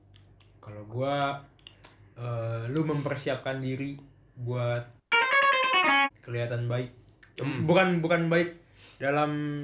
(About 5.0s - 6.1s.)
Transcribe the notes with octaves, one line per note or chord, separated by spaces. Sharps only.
A#4
C5
C#5
C#5
C5
C5
F#4
D#4
C#4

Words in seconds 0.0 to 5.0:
Kalau gua eh, lu mempersiapkan diri buat